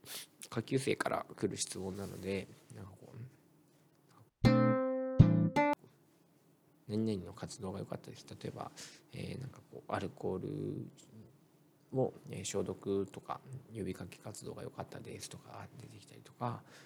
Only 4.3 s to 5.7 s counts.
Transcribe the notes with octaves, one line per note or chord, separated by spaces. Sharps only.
B2 A3 C4 D4
A2 E3 G3 D4
D4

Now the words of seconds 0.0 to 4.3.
下級生から来る質問なのでなんかこう